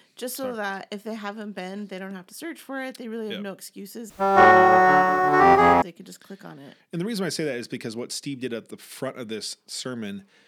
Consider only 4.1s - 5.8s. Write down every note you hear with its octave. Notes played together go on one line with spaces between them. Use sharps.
G3
A2 F#4
F#3
F#3
D3
D3
D3
F#4
F2 G4
F2 G#4